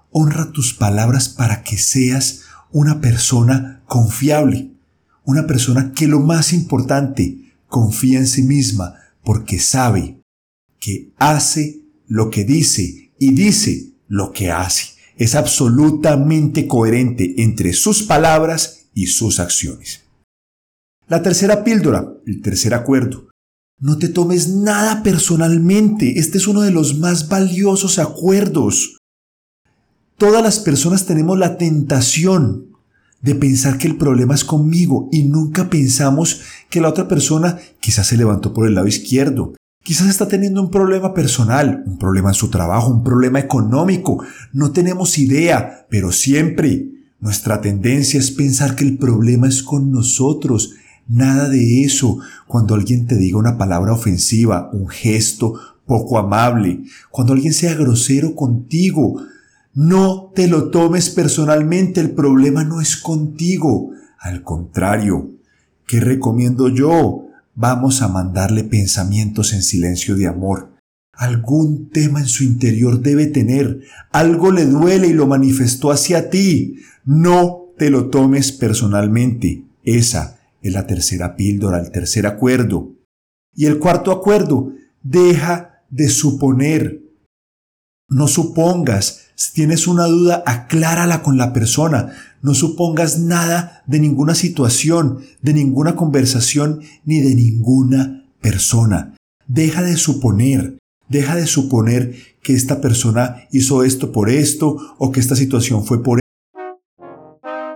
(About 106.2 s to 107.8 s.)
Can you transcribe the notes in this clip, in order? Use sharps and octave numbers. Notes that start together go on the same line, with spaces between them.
D#4 F#4
F2 C3 D#3 C#4 F4
C4 D#4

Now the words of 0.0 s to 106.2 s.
honra tus palabras para que seas una persona confiable, una persona que lo más importante confía en sí misma porque sabe que hace lo que dice y dice lo que hace. Es absolutamente coherente entre sus palabras y sus acciones. La tercera píldora, el tercer acuerdo. No te tomes nada personalmente. Este es uno de los más valiosos acuerdos. Todas las personas tenemos la tentación de pensar que el problema es conmigo y nunca pensamos que la otra persona quizás se levantó por el lado izquierdo, Quizás está teniendo un problema personal, un problema en su trabajo, un problema económico. No tenemos idea, pero siempre nuestra tendencia es pensar que el problema es con nosotros. Nada de eso. Cuando alguien te diga una palabra ofensiva, un gesto poco amable, cuando alguien sea grosero contigo, no te lo tomes personalmente. El problema no es contigo. Al contrario, ¿qué recomiendo yo? Vamos a mandarle pensamientos en silencio de amor. Algún tema en su interior debe tener, algo le duele y lo manifestó hacia ti. No te lo tomes personalmente. Esa es la tercera píldora, el tercer acuerdo. Y el cuarto acuerdo, deja de suponer. No supongas, si tienes una duda, aclárala con la persona. No supongas nada de ninguna situación, de ninguna conversación, ni de ninguna persona. Deja de suponer. Deja de suponer que esta persona hizo esto por esto o que esta situación fue por